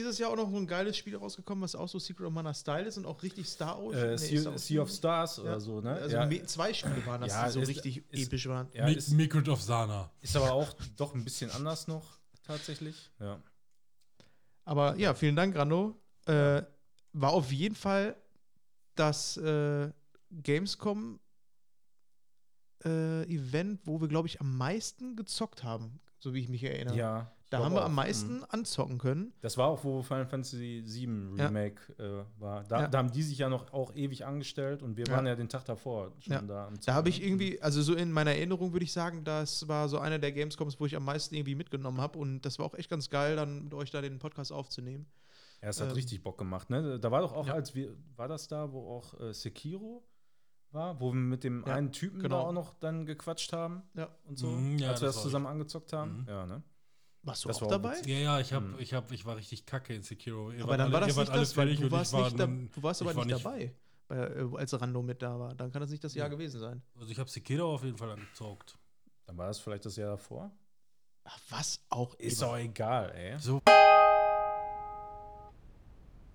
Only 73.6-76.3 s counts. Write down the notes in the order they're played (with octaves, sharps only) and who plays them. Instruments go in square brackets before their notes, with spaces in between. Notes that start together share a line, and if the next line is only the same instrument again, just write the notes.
[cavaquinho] G#4 D#5 G5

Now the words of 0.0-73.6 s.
dieses Jahr auch noch so ein geiles Spiel rausgekommen, was auch so Secret of Mana Style ist und auch richtig Star Ocean? äh, Nee, sea, Star sea of? Stars Ja. oder so, ne? Also ja, zwei Spiele waren das, Ja, die so ist- richtig ist- episch waren. ja, Mi- ist, Secret of Sana. ist aber auch doch ein bisschen anders noch, tatsächlich. Ja. Aber ja, vielen Dank, Rando. Äh, war auf jeden Fall das äh, Gamescom äh, Event, wo wir, glaube ich, am meisten gezockt haben, so wie ich mich erinnere. Ja. Da haben wir auch. am Mhm. meisten anzocken können. Das war auch, wo Final Fantasy VII Ja. Remake äh, war. Da, Ja. da haben die sich ja noch auch ewig angestellt und wir Ja. waren ja den Tag davor schon Ja. da. am Da habe ich Zocken. irgendwie, also so in meiner Erinnerung würde ich sagen, das war so einer der Gamescoms, wo ich am meisten irgendwie mitgenommen habe. Und das war auch echt ganz geil, dann mit euch da den Podcast aufzunehmen. Ja, es hat ähm, richtig Bock gemacht, ne? Da war doch auch, Ja. als wir, war das da, wo auch äh, Sekiro war, wo wir mit dem Ja, einen Typen genau. da auch noch dann gequatscht haben Ja. und so, Mhm, ja, als wir das das zusammen angezockt haben. Ja, ne? Warst du Das auch war auch dabei? Ja, ja, ich, hab, ich, hab, ich war richtig kacke in Sekiro. Ihr Aber dann alle- war das nicht das, weil du warst, war nicht da, du warst aber ich war nicht dabei, bei, äh, als Rando mit da war. Dann kann das nicht das Jahr gewesen sein. Also ich habe Sekiro auf jeden Fall angezockt. Dann war das vielleicht das Jahr davor. Ach, was auch Ist immer. auch egal, ey. So